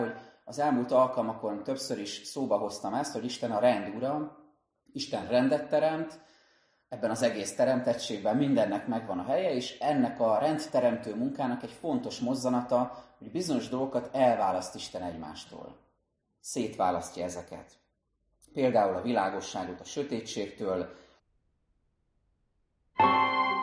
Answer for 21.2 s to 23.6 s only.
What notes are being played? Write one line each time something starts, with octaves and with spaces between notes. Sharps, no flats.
G3 C4 F#4 A5 C6 C#6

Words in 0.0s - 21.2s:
hogy az elmúlt alkalmakon többször is szóba hoztam ezt, hogy Isten a rend ura, Isten rendet teremt, ebben az egész teremtettségben mindennek megvan a helye, és ennek a rendteremtő munkának egy fontos mozzanata, hogy bizonyos dolgokat elválaszt Isten egymástól. Szétválasztja ezeket. Például a világosságot a sötétségtől,